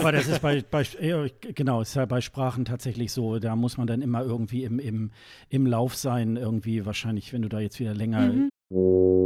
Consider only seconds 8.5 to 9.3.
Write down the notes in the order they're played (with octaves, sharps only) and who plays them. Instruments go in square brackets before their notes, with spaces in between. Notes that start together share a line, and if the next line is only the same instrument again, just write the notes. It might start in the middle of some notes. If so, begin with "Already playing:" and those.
[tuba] F#2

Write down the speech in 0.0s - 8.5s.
Aber das ist bei, bei genau, ist ja bei Sprachen tatsächlich so. Da muss man dann immer irgendwie im, im, im Lauf sein, irgendwie wahrscheinlich, wenn du da jetzt wieder länger Mhm.